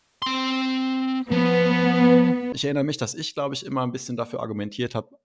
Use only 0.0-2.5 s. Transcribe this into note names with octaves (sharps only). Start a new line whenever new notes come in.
C4 C6
F3 B3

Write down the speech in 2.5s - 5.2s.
Ich erinnere mich, dass ich, glaube ich, immer ein bisschen dafür argumentiert habe,